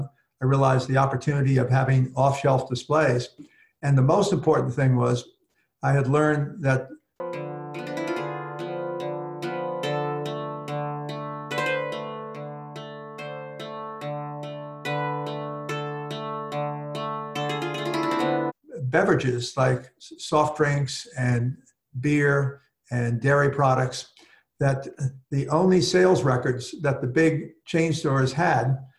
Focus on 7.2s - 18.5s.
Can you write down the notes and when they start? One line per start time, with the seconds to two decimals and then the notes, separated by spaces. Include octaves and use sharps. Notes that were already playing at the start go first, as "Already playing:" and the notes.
Already playing: F3 B3
7.33 D3
7.74 F3 B3
7.87 D4
7.97 E4
8.07 F4
8.16 D3 G#4
8.59 F3 B3
9.00 D3
9.42 F3 B3
9.83 D3 A4
10.26 A3
10.68 D3
11.09 A3
11.51 D3 B4
11.58 C5
11.66 B4
11.92 A3
12.35 D3
12.76 A3
13.18 D3 C5
13.60 A3
14.01 D3
14.43 A3
14.85 D3 B4
15.26 A3
15.69 D3 A4
16.11 A3
16.52 D3
16.95 A3
17.35 D3 A4
17.49 G#4
17.62 F4
17.74 A3 G#4
17.85 F4
17.94 E4
18.03 D4
18.11 C4
18.19 D3 B3